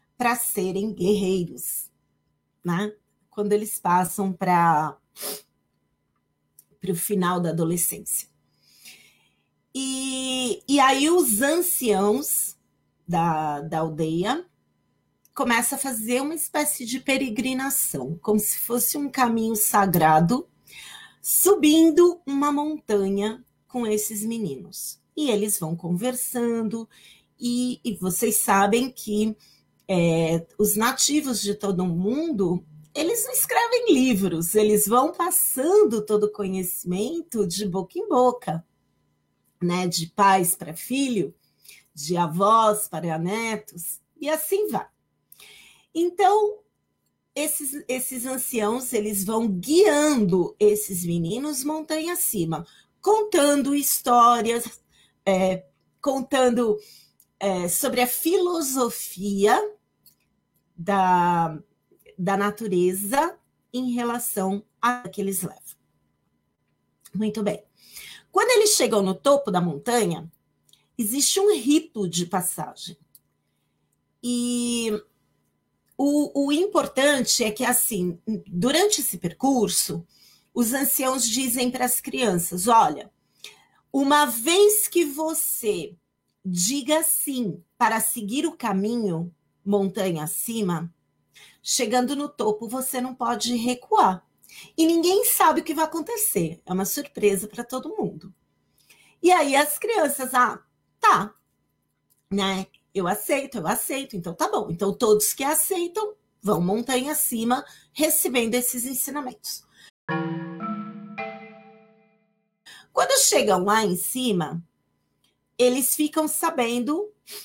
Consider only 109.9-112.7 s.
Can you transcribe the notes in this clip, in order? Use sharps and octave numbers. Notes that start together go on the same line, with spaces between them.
D#3 F3 E4 A#4 G5
G#3 A3
A4 E5 G5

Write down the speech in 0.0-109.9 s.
para serem guerreiros, né? quando eles passam para o final da adolescência. E, e aí os anciãos da, da aldeia começam a fazer uma espécie de peregrinação, como se fosse um caminho sagrado, subindo uma montanha com esses meninos. E eles vão conversando, e, e vocês sabem que é, os nativos de todo o mundo, eles não escrevem livros, eles vão passando todo o conhecimento de boca em boca, né? De pais para filho, de avós para netos, e assim vai. Então, esses, esses anciãos, eles vão guiando esses meninos montanha acima, contando histórias, é, contando é, sobre a filosofia da, da natureza em relação a que eles levam. Muito bem. Quando eles chegam no topo da montanha, existe um rito de passagem. E o, o importante é que, assim, durante esse percurso, os anciãos dizem para as crianças: olha, uma vez que você diga sim para seguir o caminho montanha acima, chegando no topo você não pode recuar. E ninguém sabe o que vai acontecer. É uma surpresa para todo mundo. E aí as crianças, ah, tá, né? Eu aceito, eu aceito, então tá bom. Então todos que aceitam vão montanha acima recebendo esses ensinamentos.